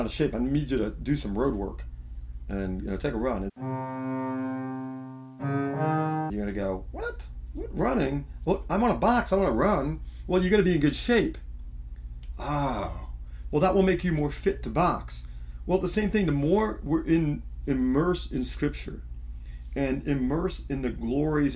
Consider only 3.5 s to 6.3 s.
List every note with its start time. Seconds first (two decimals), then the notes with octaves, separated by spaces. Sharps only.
3.59 C3
5.40 C#3
5.77 D#3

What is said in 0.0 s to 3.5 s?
of out of shape. I need you to do some road work, and you know, take a run." And